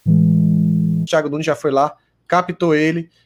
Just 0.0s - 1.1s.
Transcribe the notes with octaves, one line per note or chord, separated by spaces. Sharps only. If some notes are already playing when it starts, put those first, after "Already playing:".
A2 E3 G#3